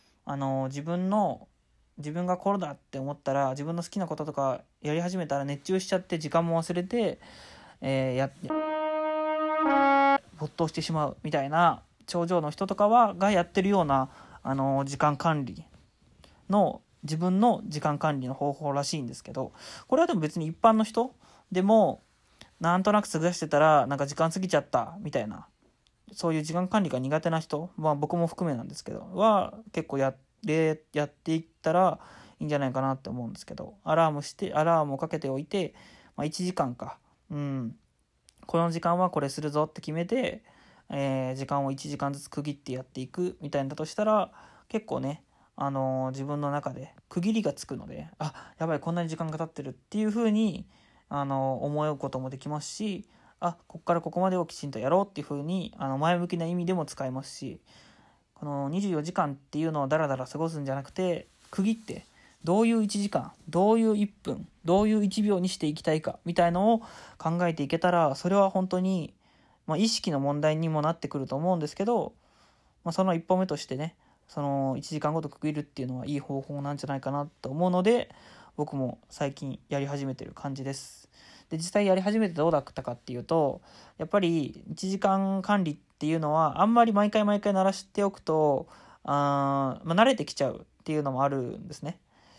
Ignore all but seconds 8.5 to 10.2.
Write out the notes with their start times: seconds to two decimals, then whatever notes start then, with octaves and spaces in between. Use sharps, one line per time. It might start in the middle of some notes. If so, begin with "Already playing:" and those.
Already playing: D#4
9.66 C#4